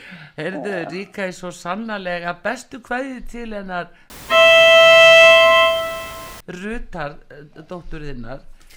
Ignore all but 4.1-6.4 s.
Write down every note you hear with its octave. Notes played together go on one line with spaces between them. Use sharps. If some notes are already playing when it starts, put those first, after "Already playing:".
E5 C6